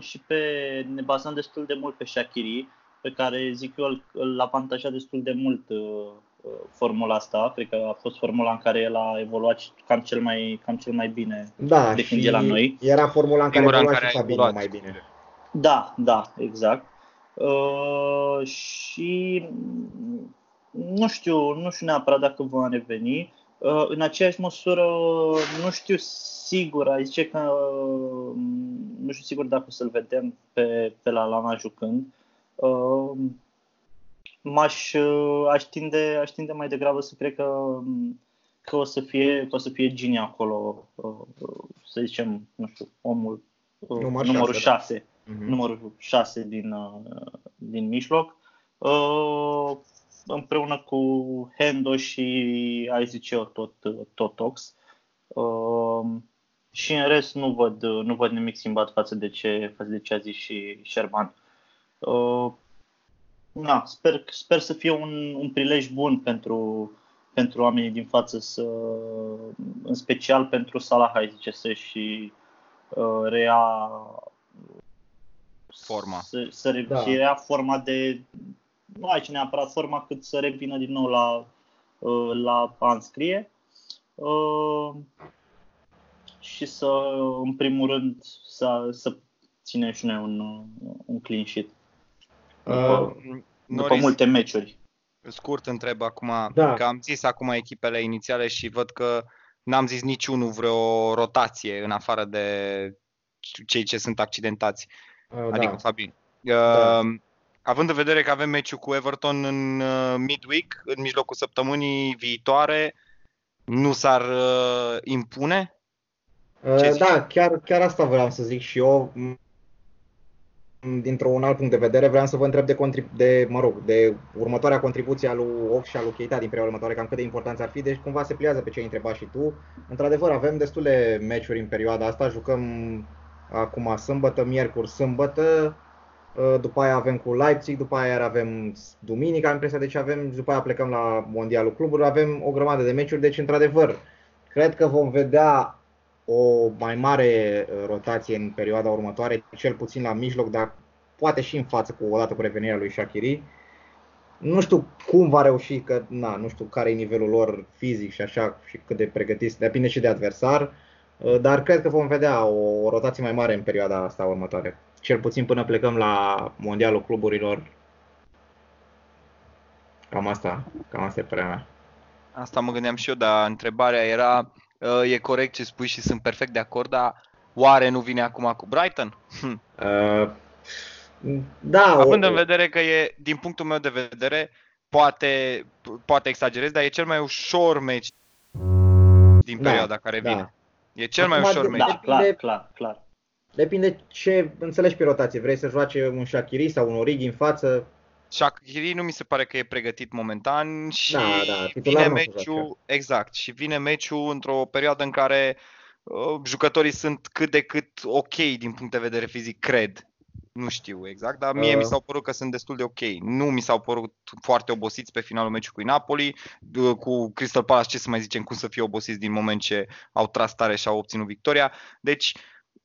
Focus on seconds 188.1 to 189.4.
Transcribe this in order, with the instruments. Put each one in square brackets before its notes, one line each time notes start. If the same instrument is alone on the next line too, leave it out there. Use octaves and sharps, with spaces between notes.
[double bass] F#2